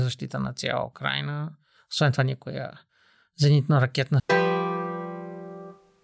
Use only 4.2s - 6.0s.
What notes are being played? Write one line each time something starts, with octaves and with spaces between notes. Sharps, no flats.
F3 G3 G4 B4